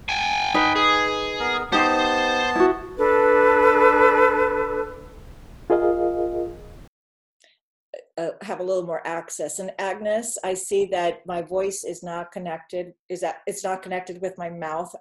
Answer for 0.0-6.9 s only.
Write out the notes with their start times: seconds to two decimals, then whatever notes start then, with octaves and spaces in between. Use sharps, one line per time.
0.09 G5 G#5
0.54 D#4 B4
0.76 G#4
1.40 B3 A#4
1.72 B3 D#4 G4 C5 A5
2.56 E4 F#4
2.97 D4 A4 B4
5.70 F4 G#4 A#4 D#5 F5